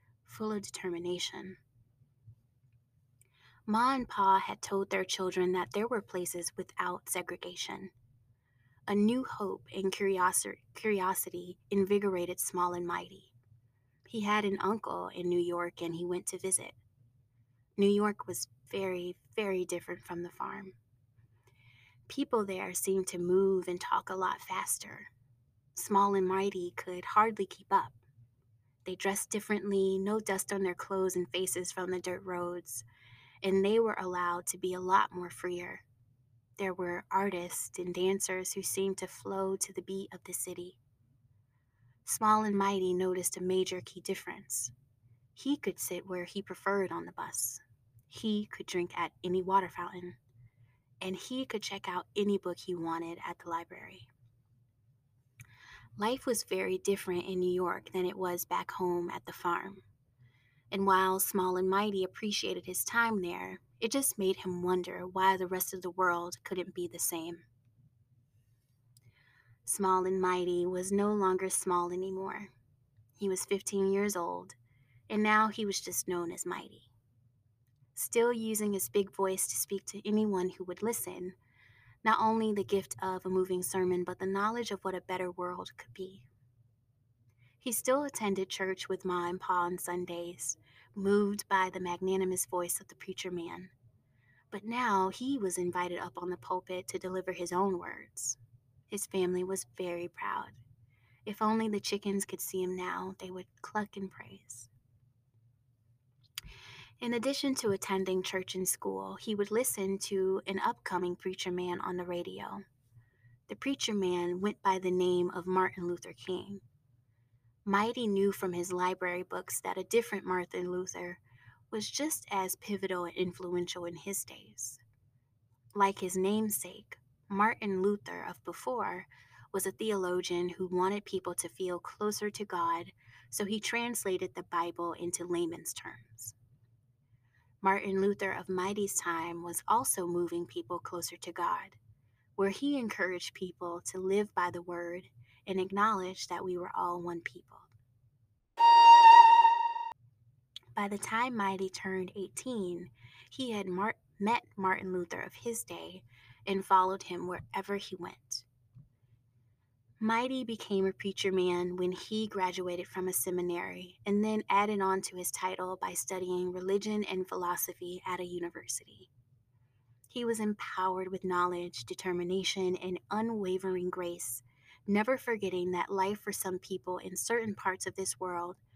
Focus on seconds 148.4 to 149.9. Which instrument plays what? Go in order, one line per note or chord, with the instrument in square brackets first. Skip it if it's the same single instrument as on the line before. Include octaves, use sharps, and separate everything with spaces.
[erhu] A#5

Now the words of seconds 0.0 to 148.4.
full of determination. Ma and Pa had told their children that there were places without segregation a new hope and curiosity invigorated Small and Mighty. He had an uncle in New York and he went to visit. New York was very, very different from the farm. People there seemed to move and talk a lot faster. Small and mighty could hardly keep up. They dressed differently, no dust on their clothes and faces from the dirt roads, and they were allowed to be a lot more freer. There were artists and dancers who seemed to flow to the beat of the city. Small and Mighty noticed a major key difference. He could sit where he preferred on the bus. He could drink at any water fountain. And he could check out any book he wanted at the library. Life was very different in New York than it was back home at the farm. And while Small and Mighty appreciated his time there, it just made him wonder why the rest of the world couldn't be the same. Small and Mighty was no longer small anymore. He was 15 years old, and now he was just known as Mighty. Still using his big voice to speak to anyone who would listen, not only the gift of a moving sermon, but the knowledge of what a better world could be. He still attended church with Ma and Pa on Sundays, moved by the magnanimous voice of the preacher man. But now he was invited up on the pulpit to deliver his own words. His family was very proud. If only the chickens could see him now, they would cluck in praise. In addition to attending church and school, he would listen to an upcoming preacher man on the radio. The preacher man went by the name of Martin Luther King. Mighty knew from his library books that a different Martin Luther was just as pivotal and influential in his days. Like his namesake, Martin Luther of before was a theologian who wanted people to feel closer to God, so he translated the Bible into layman's terms. Martin Luther of Mighty's time was also moving people closer to God, where he encouraged people to live by the word and acknowledged that we were all one people.